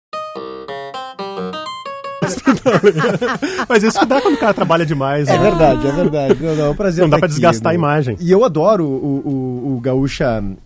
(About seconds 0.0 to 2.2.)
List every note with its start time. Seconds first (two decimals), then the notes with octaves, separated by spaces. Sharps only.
0.13 D#5
0.36 C2
0.69 C#3
0.94 C4
1.19 G3
1.37 F#2
1.53 D#4
1.66 C6
1.86 C#5
2.04 C#5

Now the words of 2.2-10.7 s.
Hospitaleiro. Mas isso que dá quando o cara trabalha demais. É né? verdade, é verdade. Não, não, é um prazer Não dá pra aqui, desgastar a imagem. E eu adoro o, o, o Gaúcha